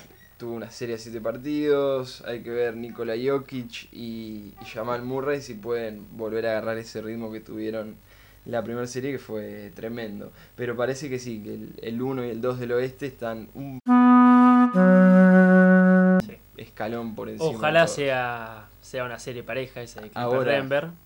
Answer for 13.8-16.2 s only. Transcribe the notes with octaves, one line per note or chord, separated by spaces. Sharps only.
B3
F#3